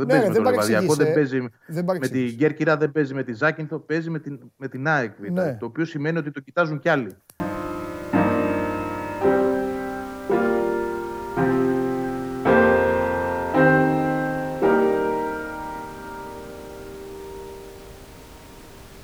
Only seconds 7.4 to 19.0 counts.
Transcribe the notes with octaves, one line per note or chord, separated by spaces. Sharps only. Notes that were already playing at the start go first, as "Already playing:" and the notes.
Already playing: G2 F3 D#4
G2 F3 A#3 D#4
G3 C4 G4
G3 A#3 F4
C3 F3 C4 G4
F2 F3 A#3 G4 C5
D#3 C4 D#4 G4 C5
G3 A#3 D#4 G4 A#4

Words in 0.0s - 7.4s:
Δεν Ναι, παίζει ρε, με δεν τον Λεβαδιακό, παρεξηγείς, δεν ε. παίζει Δεν με τη παρεξηγείς. Γκέρκυρα, δεν παίζει με τη Ζάκυνθο, παίζει με την, με την ΑΕΚ Β'. Ναι. Το οποίο σημαίνει ότι το κοιτάζουν κι άλλοι.